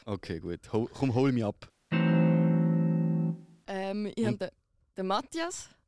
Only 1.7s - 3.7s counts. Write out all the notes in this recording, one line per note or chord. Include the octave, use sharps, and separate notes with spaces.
E3 F#3 A3 C4 D#4 C5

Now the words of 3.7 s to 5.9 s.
Ähm, ich habe den, den Matthias,